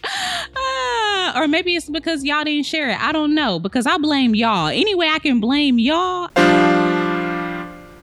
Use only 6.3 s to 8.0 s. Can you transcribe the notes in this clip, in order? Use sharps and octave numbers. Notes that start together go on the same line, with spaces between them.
F3 G3 D4 F4 C5 F5